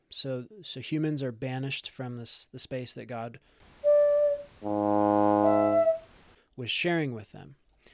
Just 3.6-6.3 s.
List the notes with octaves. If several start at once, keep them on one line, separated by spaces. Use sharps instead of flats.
D5
G#2
E5